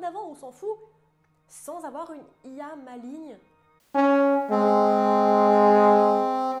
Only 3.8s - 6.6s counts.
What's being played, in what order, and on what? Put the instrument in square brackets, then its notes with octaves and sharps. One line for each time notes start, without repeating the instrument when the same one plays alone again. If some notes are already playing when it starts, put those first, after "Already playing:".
[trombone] C#4
[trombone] G#3 [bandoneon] C4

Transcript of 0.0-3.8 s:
d'avant, on s'en fout, sans avoir une IA maligne.